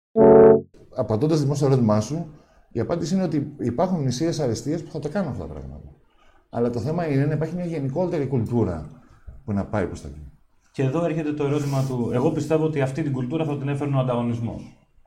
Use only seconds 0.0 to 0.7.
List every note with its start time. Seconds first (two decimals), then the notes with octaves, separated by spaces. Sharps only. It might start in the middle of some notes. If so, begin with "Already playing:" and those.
0.18 F#2 C#3 F#3 A3 A4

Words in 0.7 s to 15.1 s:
απαντώντας δημόσιο ερώτημά σου, η απάντηση είναι ότι υπάρχουν νησίε αριστείες που θα το κάνουν αυτά τα πράγματα. Αλλά το θέμα είναι να υπάρχει μια γενικότερη κουλτούρα που να πάει προς τα εκεί. Και εδώ έρχεται το ερώτημα του. Εγώ πιστεύω ότι αυτή την κουλτούρα θα την έφερνε ο ανταγωνισμός